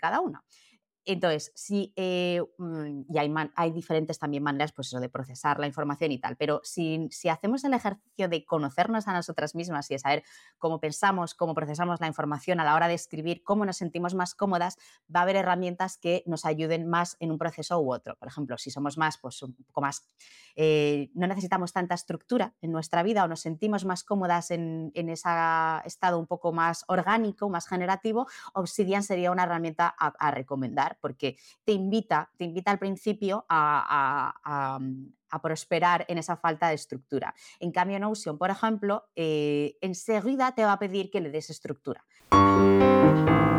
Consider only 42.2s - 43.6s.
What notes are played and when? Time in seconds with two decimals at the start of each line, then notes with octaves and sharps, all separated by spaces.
42.32 G2 C#6
42.56 G3
42.80 C4
43.03 D#3
43.27 A1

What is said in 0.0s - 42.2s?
cada una. Entonces, si, eh, mm, y hay, hay, diferentes también maneras pues eso, de procesar la información y tal, pero si, si, hacemos el ejercicio de conocernos a nosotras mismas y de saber cómo pensamos, cómo procesamos la información a la hora de escribir, cómo nos sentimos más cómodas, va a haber herramientas que nos ayuden más en un proceso u otro. Por ejemplo, si somos más, pues un poco más, eh, no necesitamos tanta estructura en nuestra vida o nos sentimos más cómodas en, en ese estado un poco más orgánico, más generativo, Obsidian sería una herramienta a recomendar porque te invita, te invita al principio a, prosperar en esa falta de estructura. En cambio, Notion, por ejemplo, eh, enseguida te va a pedir que le des estructura.